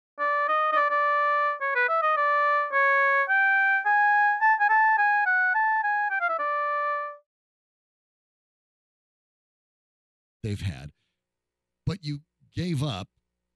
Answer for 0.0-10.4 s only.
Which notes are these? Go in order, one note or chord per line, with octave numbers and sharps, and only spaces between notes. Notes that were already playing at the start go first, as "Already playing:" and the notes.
D5
D#5
D#5
D5
D5
C#5
B4
E5
D#5
D5
C#5
G5
G#5
A5
G#5
A5
G#5
F#5
A5
G#5
G5
F5
E5
D5